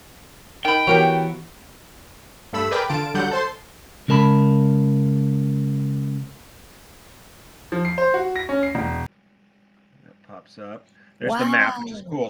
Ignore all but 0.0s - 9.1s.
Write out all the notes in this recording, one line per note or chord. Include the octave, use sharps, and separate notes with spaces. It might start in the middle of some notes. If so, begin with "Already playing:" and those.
D#3 G5 B5
E3 B3 F#4 G4 A#4 C#5
G2 A3 B5 E6
G#4 A#4 B4 D5 G5 B5
D3 F4 A5 D7
D3 F#3 G3 F#5 G6
A4 C5 C6
C#3 G#3 A#4 A5 B5
F3
C7
C5
F#4
A#6
C#4
C7
E1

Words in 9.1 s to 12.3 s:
That pops up. There's the map, which is cool.